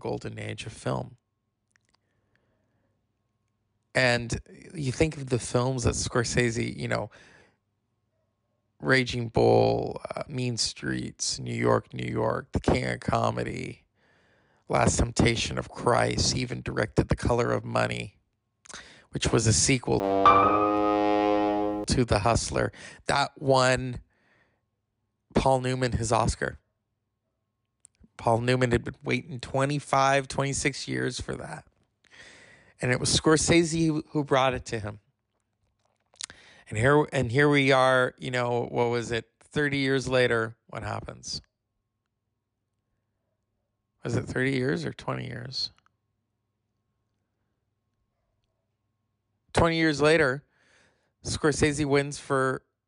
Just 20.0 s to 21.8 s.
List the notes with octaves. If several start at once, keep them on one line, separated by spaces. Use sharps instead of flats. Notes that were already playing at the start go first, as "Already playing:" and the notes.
Already playing: G2
D6
G#2 D#6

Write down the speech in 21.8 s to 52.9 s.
to The Hustler. That won Paul Newman his Oscar. Paul Newman had been waiting 25, 26 years for that. And it was Scorsese who brought it to him. And here and here we are, you know, what was it? 30 years later, what happens? Was it 30 years or 20 years? 20 years later, Scorsese wins for